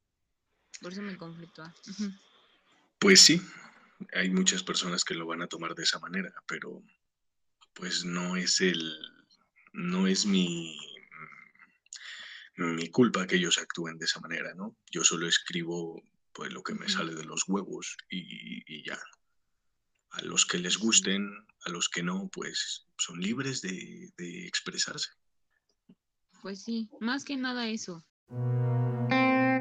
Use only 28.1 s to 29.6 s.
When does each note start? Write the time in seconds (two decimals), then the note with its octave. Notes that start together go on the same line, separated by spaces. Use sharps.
28.31 B2 A#3
29.11 C4